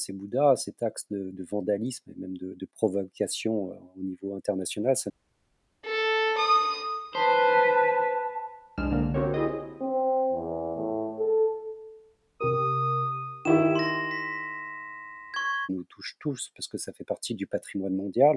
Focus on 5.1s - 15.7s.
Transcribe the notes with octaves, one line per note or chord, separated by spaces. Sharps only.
A4
D#6
B4 C5 A5
C2 G#3 D4 F6 E7
D3 A#3
C4 F#4 G4 A#4 C#5
E4 G#4 D#5
C4
E2
A2
A4
C3 G4 A#4 D#6
D#3 E4 G4 E7
C6 A#6
B6
C#6 G#6